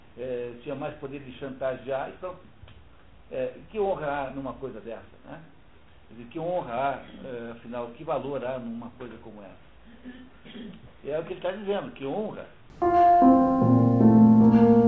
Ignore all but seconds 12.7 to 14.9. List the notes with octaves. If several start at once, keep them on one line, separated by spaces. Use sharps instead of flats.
F4
C4
A#2
A3
A#3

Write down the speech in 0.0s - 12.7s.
é, tinha mais poder de chantagear, então, é, que honra há numa coisa dessa, né? Dizer, que honra há, é, afinal, que valor há numa coisa como essa? É o que ele está dizendo, que honra